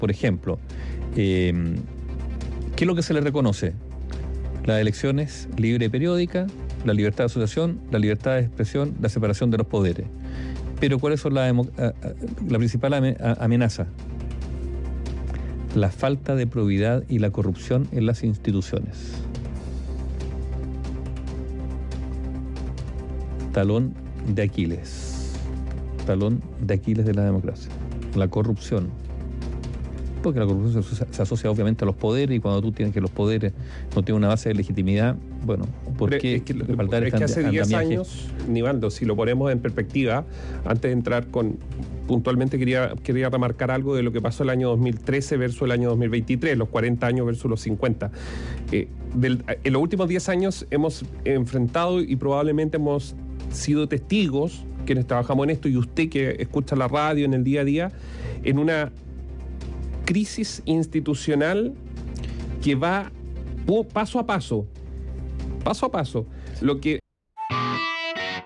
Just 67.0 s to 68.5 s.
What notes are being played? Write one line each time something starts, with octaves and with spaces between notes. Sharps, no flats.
A5
B2 G#3 D6
E4
E5
F#4 A#4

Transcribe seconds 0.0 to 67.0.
Por ejemplo, eh, ¿qué es lo que se le reconoce? Las elecciones libre y periódica, la libertad de asociación, la libertad de expresión, la separación de los poderes. Pero ¿cuáles son la, la principal amenaza? La falta de probidad y la corrupción en las instituciones. Talón de Aquiles. Talón de Aquiles de la democracia. La corrupción. Porque la corrupción se asocia, se asocia obviamente a los poderes y cuando tú tienes que los poderes no tienen una base de legitimidad, bueno, ¿por qué es que, respaldar es este que hace 10 andamiaje? años, Nivaldo, si lo ponemos en perspectiva, antes de entrar con. Puntualmente quería, quería remarcar algo de lo que pasó el año 2013 versus el año 2023, los 40 años versus los 50. Eh, del- en los últimos 10 años hemos enfrentado y probablemente hemos sido testigos, quienes trabajamos en esto y usted que escucha la radio en el día a día, en una crisis institucional que va paso a paso, paso a paso. Lo que